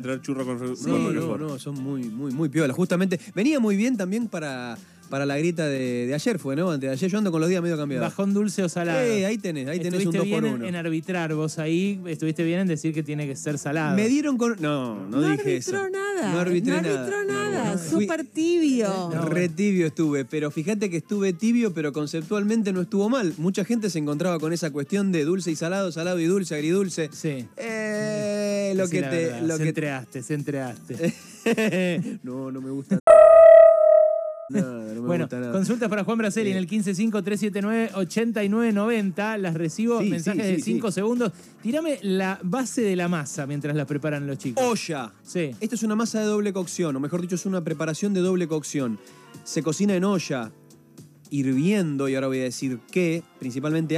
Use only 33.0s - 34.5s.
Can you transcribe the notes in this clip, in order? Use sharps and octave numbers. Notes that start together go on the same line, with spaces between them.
D#5 E5